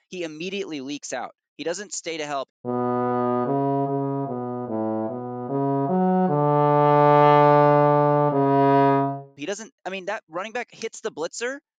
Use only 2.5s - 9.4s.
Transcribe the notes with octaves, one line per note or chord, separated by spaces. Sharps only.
B2
C#3
C#3
B2
A2
B2
C#3
F#3
D3
C#3